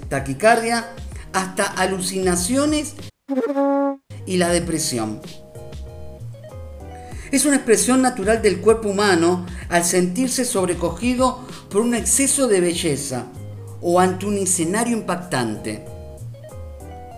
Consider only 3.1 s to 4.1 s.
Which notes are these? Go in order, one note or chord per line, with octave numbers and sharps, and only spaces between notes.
C#4
C4
A#4
D4
C#4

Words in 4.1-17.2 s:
y la depresión. Es una expresión natural del cuerpo humano al sentirse sobrecogido por un exceso de belleza o ante un escenario impactante.